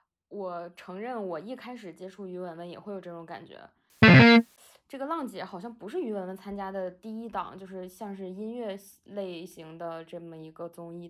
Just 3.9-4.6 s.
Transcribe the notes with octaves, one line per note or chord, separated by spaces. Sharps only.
A3
F3
C3
A#3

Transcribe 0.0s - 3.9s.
我承认，我一开始接触于文文也会有这种感觉。